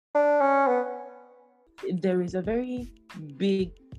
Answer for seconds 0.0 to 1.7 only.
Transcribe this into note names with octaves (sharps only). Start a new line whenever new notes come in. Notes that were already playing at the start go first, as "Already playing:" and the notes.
D4
C#4
B3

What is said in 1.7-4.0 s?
there is a very big,